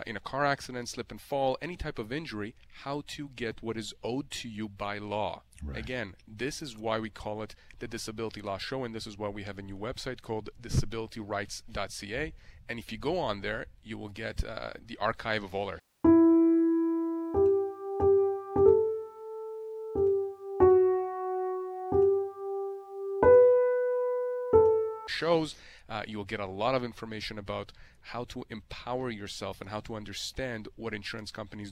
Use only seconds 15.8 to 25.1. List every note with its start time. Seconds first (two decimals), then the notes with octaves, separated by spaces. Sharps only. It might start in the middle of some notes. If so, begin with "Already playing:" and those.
16.04 E4
17.34 G4
18.00 G4
18.56 G4
18.65 A4
19.95 G4
20.60 F#4
21.92 G4
23.23 B4
24.53 A4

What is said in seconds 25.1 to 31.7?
shows. Uh, you will get a lot of information about how to empower yourself and how to understand what insurance companies